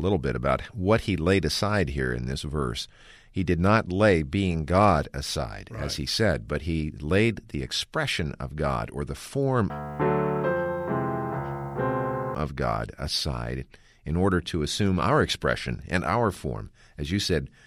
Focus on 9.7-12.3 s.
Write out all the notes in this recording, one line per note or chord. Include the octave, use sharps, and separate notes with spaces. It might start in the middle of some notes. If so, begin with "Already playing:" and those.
Already playing: D2
D3 F#3 A3
F2 C5
C3 E3 G#3
C#2
B2 G#3 C4